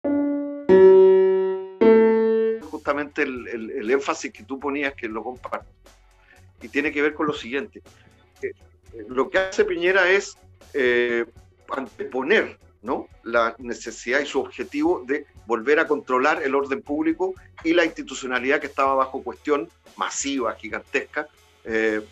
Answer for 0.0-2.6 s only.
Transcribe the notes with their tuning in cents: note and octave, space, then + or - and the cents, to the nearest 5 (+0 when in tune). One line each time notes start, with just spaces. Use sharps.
D4 -40
F#3 +40
A3 +20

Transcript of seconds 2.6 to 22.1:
justamente el, énfasis que tú ponías, que lo comparto. Y tiene que ver con lo siguiente. Eh, lo que hace Piñera es eh, anteponer ¿no? la necesidad y su objetivo de volver a controlar el orden público y la institucionalidad que estaba bajo cuestión masiva, gigantesca, eh,